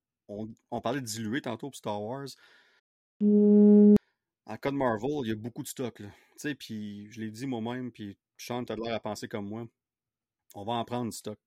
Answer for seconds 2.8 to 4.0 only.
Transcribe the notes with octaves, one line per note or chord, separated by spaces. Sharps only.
G#3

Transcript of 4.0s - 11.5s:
en cas de Marvel, il y a beaucoup de stock. Tu puis je l'ai dit moi-même, puis Sean, t'as l'air à penser comme moi. On va en prendre du stock.